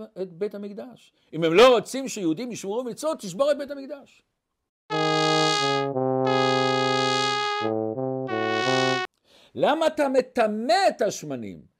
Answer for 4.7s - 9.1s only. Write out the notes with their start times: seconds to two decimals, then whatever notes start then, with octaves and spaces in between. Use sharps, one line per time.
4.92 D#3 G#4
5.60 C#3
5.94 C3
6.27 G#4
7.62 A2
7.96 C3
8.29 A2 F#4
8.63 C3